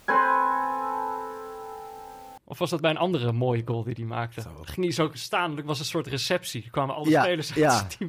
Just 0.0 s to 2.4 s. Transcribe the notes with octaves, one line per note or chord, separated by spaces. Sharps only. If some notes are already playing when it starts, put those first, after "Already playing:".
C4 A4 B4 G#5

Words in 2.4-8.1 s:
Of was dat bij een andere mooie goal die hij maakte? Zo. Ging hij zo staan, er was een soort receptie. Er kwamen alle Ja, spelers uit ja. team.